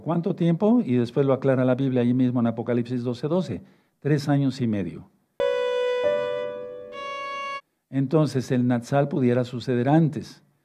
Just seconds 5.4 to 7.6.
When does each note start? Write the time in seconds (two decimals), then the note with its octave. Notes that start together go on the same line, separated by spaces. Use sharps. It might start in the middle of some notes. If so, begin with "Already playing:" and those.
Already playing: B4 C#5
6.04 D5
6.94 C#5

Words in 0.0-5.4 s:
¿Cuánto tiempo? Y después lo aclara la Biblia ahí mismo en Apocalipsis 12, 12, tres años y medio.